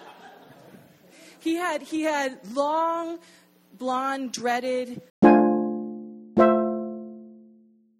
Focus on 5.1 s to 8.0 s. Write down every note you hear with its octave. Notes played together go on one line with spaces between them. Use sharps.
A3 D4 F4 C5 G#5
A3 F4 C5 E5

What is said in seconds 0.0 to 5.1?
he had he had long blonde, dreaded,